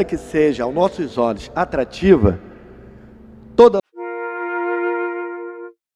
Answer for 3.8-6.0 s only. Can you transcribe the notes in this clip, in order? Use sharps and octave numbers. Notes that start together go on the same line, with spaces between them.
F4 A#4